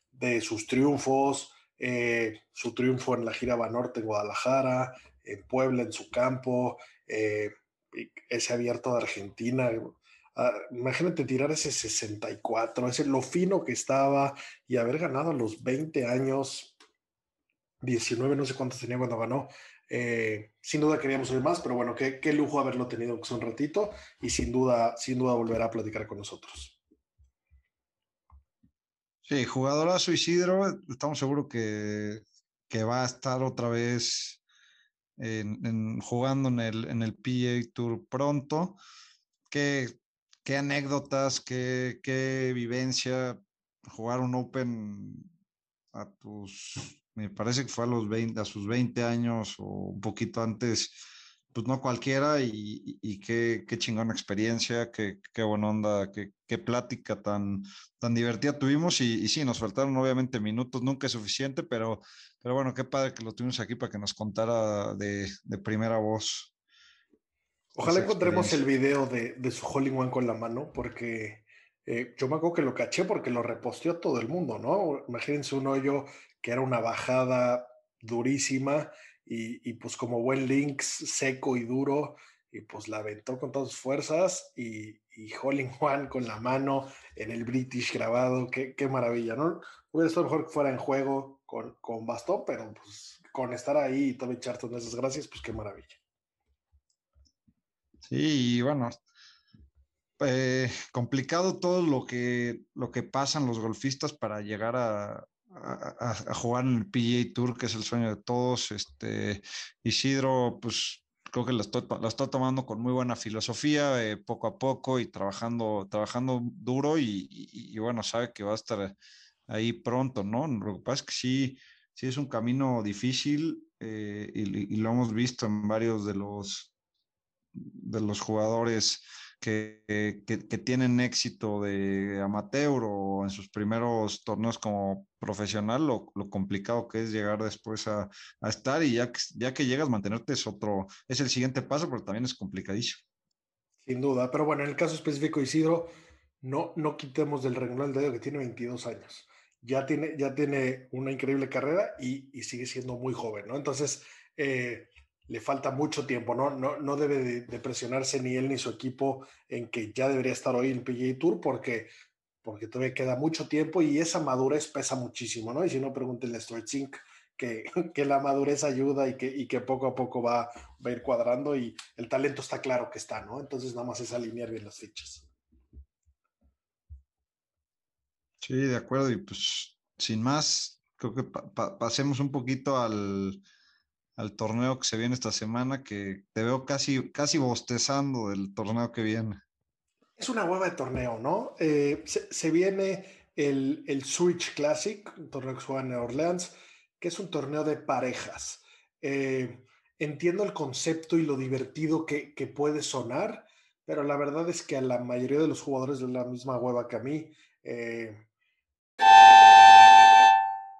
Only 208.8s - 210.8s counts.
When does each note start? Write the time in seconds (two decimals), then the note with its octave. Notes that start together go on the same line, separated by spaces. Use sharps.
209.03 G5 A5